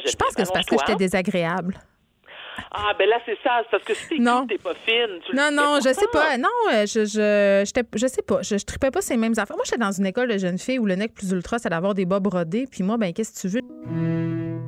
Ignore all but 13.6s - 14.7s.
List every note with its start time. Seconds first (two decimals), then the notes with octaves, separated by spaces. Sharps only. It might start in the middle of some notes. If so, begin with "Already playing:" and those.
Already playing: B3
13.69 D#4
13.85 B2 E3
14.00 B2
14.16 B2
14.31 E4
14.46 B2